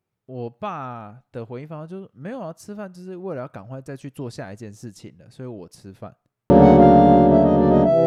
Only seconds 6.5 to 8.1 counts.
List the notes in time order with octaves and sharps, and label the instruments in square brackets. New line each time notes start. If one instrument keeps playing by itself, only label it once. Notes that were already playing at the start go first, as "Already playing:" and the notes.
Already playing: [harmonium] D2 C#3 F#3 A#3 D4
F#5
F5
E5
D#5
D5
D#5
C3 E3 E5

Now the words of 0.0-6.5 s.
我爸的回应方式就是没有啊，吃饭就是为了要赶快再去做下一件事情了，所以我吃饭。